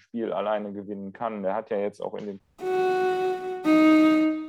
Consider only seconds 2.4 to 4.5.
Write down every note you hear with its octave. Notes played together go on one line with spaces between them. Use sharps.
F#4
D#4